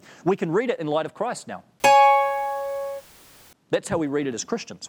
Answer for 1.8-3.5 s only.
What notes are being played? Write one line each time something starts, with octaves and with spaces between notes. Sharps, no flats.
C#5 G#5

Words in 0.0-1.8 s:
we can read it in light of Christ now.